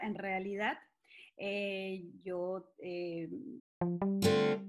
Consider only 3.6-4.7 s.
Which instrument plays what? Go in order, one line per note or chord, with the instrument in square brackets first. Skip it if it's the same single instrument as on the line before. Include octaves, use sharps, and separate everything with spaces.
[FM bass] F3
G3
[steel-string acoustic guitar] D3 A3 C4 F4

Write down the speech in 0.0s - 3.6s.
En realidad, eh, yo eh,